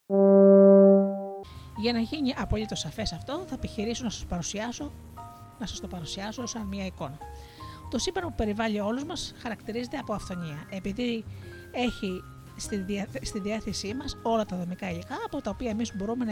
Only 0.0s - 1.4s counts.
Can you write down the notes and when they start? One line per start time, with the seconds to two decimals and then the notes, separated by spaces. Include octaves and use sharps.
0.10 G3